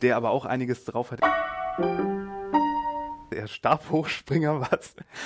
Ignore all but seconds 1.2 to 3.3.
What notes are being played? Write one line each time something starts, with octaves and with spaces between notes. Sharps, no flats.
E5 F#5 C#6 D6 F#6 A#6
F3 G4 G5
G3
D4 A#5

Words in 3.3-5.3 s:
Er ist Stabhochspringer, was,